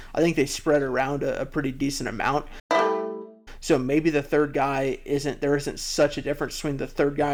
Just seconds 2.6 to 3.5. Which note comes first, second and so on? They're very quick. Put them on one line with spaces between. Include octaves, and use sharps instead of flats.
E4 G3 A3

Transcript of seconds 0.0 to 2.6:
I think they spread around a, a pretty decent amount.